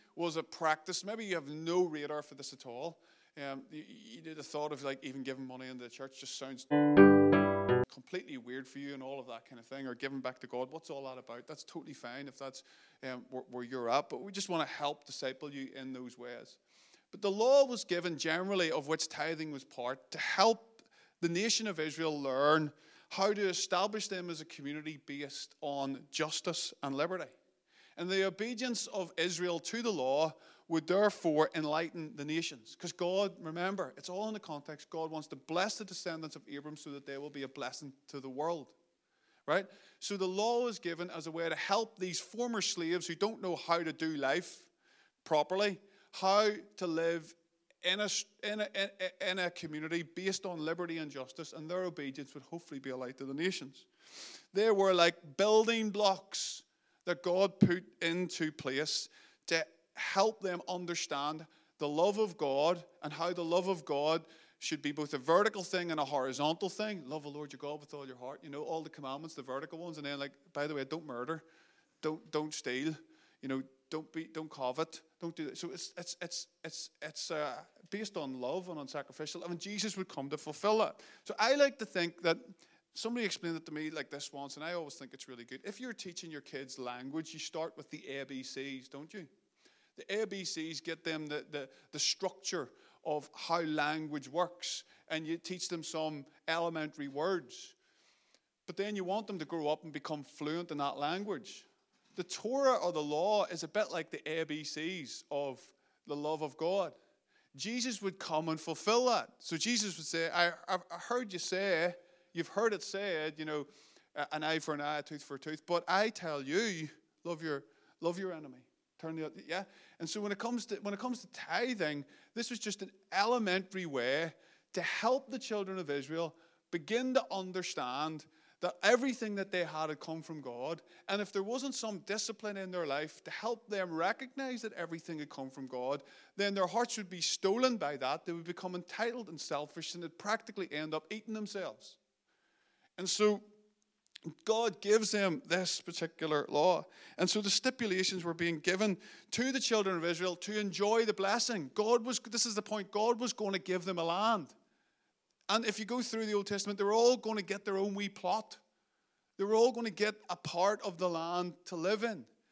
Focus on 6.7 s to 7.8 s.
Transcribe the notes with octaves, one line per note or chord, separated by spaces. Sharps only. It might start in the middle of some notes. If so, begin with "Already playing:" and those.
Already playing: D3 B4
G2 G4
G3 E4
B2